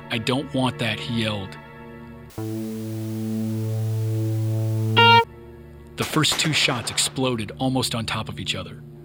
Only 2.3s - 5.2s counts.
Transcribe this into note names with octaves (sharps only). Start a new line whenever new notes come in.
A2
A#4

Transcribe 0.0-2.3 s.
I don't want that, he yelled.